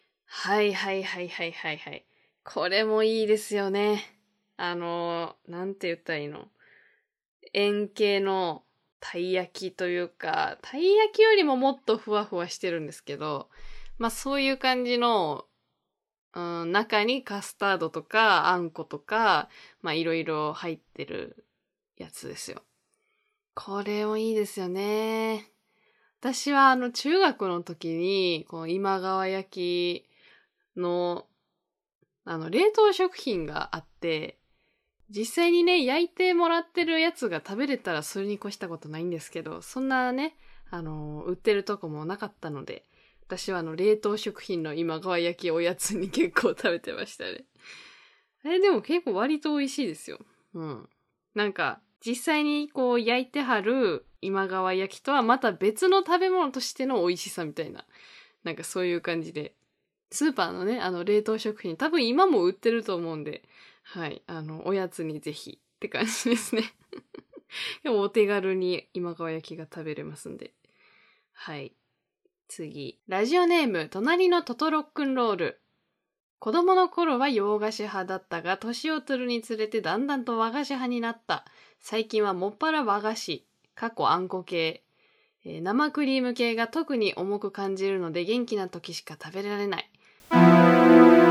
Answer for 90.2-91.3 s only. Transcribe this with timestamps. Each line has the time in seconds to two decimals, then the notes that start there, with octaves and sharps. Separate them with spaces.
90.31 F3 B3 E4